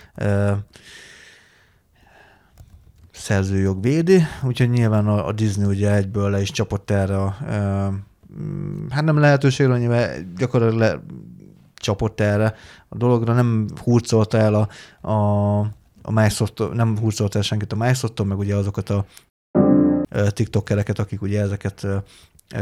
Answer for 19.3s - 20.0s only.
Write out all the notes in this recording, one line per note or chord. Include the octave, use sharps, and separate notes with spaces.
F2 D3 G3 D4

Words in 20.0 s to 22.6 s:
tiktokereket, akik ugye ezeket